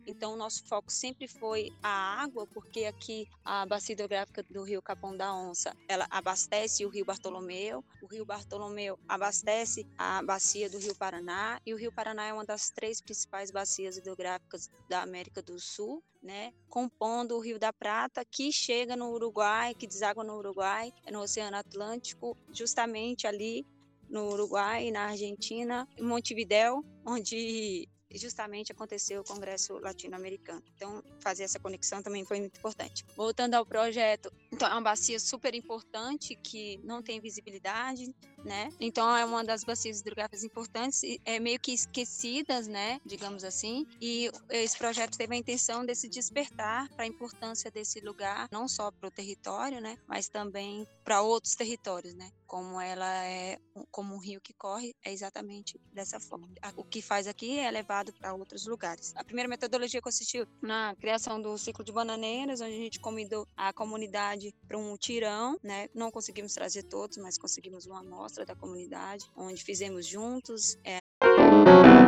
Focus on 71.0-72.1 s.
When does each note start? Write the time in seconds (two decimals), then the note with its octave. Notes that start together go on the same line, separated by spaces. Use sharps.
71.22 F#4 A#4 C5
71.37 E1 A3 D4
71.51 G#2
71.66 C3 F3 F#3 C#4
71.83 C2 C#3 E3 F#3 B3